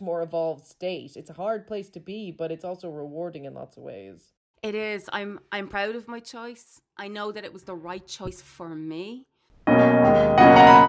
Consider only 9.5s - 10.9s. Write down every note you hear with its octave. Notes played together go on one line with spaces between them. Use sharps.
B1 B2 A#3 C#4 D#5
D#2 D#3 G#3
C#2 B2 F#3 A#3 C#4 D#5 F#5
F#5 A#5
B5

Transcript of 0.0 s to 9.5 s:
more evolved state. It's a hard place to be, but it's also rewarding in lots of ways. It is. I'm I'm proud of my choice. I know that it was the right choice for me.